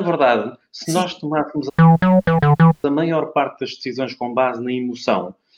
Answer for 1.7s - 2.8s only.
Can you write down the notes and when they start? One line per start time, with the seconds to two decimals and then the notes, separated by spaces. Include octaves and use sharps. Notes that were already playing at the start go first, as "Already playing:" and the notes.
1.78 E3
2.02 F#3
2.27 E3
2.42 D3
2.60 E3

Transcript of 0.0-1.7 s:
verdade, se Sim. nós tomássemos